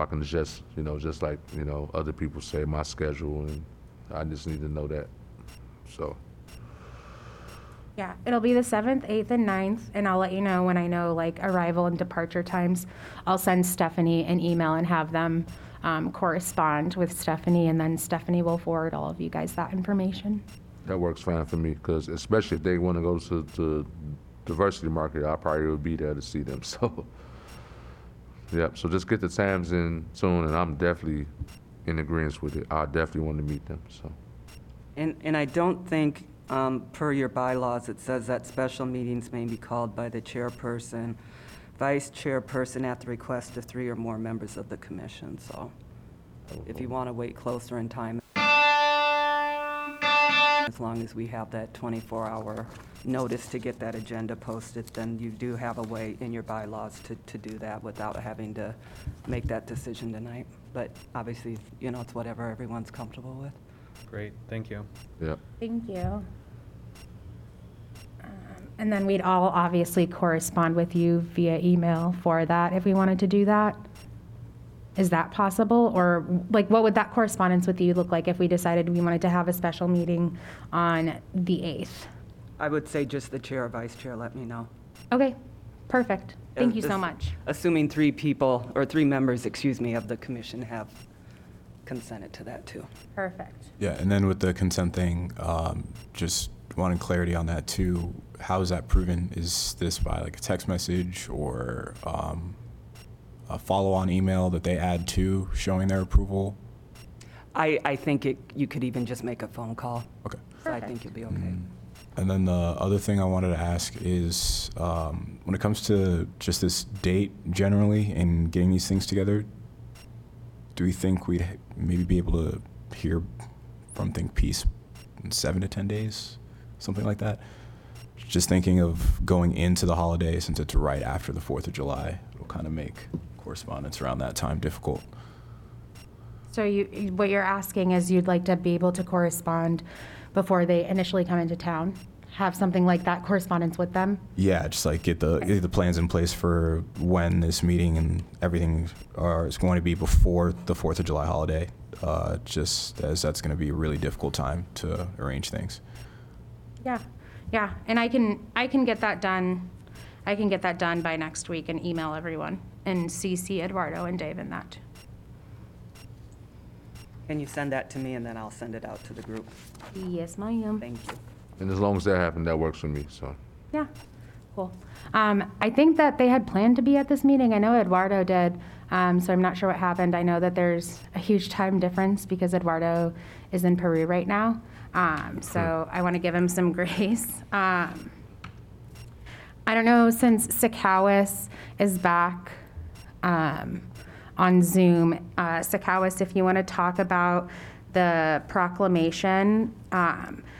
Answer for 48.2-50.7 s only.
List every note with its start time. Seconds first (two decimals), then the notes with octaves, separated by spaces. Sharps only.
48.37 D4
50.03 D4
50.30 D4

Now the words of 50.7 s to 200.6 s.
as long as we have that 24-hour notice to get that agenda posted, then you do have a way in your bylaws to, to do that without having to make that decision tonight. But obviously, you know, it's whatever everyone's comfortable with. Great, thank you. yep. Thank you. Um, And then we'd all obviously correspond with you via email for that if we wanted to do that. Is that possible? Or like, what would that correspondence with you look like if we decided we wanted to have a special meeting on the 8th? I would say just the chair or vice chair, let me know. Okay, perfect. Thank you so much. Assuming three people, or three members, excuse me, of the commission have consented to that, too. Perfect. Yeah, and then with the consent thing, um, just wanting clarity on that too. How is that proven? Is this by like a text message or um, a follow-on email that they add to showing their approval? I, I think it, you could even just make a phone call, Okay. so I think you'll be okay. And then the other thing I wanted to ask is um, when it comes to just this date generally and getting these things together, do we think we'd h- maybe be able to hear from Think Peace in seven to 10 days? Something like that? Just thinking of going into the holiday since it's right after the 4th of July, it'll kind of make correspondence around that time difficult. So you, what you're asking is you'd like to be able to correspond before they initially come into town? Have something like that correspondence with them? Yeah, just like get the get the plans in place for when this meeting and everything are is going to be before the Fourth of July holiday. Uh, just as that's going to be a really difficult time to arrange things. Yeah, yeah, and I can, I can get that done, I can get that done by next week and email everyone and CC Eduardo and Dave in that. Can you send that to me, and then I'll send it out to the group? Yes, ma'am. Thank you. And as long as that happens, that works for me, so. Yeah, cool. Um, I think that they had planned to be at this meeting. I know Eduardo did, um, so I'm not sure what happened. I know that there's a huge time difference because Eduardo is in Peru right now. Um, so I want to give him some grace. Um, I don't know, since Sikowis is back um, on Zoom, uh, Sikowis, if you want to talk about the proclamation um,